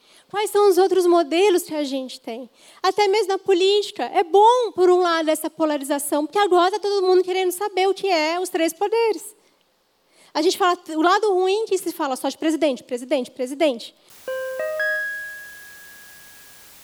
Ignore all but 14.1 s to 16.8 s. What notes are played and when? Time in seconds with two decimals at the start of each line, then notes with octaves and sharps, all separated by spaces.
14.28 C5
14.59 D#5
14.80 G#6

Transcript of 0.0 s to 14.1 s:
Quais são os outros modelos que a gente tem? Até mesmo na política. É bom, por um lado, essa polarização, porque agora está todo mundo querendo saber o que é os três poderes. A gente fala o lado ruim que se fala só de presidente, presidente, presidente.